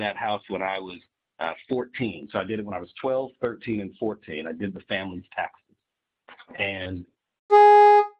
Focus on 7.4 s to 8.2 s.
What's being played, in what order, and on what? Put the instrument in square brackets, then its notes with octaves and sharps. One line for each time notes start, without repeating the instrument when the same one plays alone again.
[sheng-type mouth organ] G#4